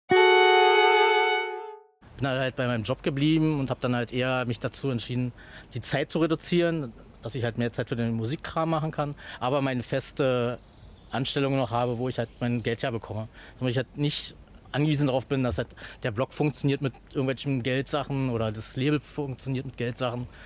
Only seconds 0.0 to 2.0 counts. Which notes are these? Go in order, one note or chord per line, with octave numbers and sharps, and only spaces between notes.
F#4 G#4 A4 F#5